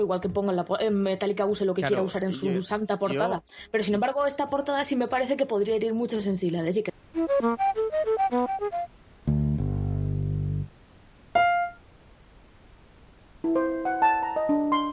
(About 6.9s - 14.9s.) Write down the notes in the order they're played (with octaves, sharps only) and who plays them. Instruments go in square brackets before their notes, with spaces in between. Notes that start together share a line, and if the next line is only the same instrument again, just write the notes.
[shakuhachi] E4
C#5
A#3
G5
A4
D#5
A4
G5
B3
G5
G#4
F5
[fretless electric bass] D2
G1
[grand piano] F5
[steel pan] E4
C5
F#5
A5
A#5
D#5
D4
C6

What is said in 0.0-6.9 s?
igual que ponga la en Metallica use lo que Claro, quiera usar en su yo- santa portada. Pero sin embargo, esta portada sí me parece que podría herir muchas sensibilidades y que